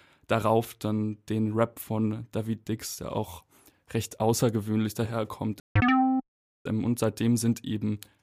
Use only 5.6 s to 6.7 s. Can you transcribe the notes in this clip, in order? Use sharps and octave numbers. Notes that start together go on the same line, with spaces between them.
G#2
B3
C4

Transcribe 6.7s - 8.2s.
Ähm, und seitdem sind eben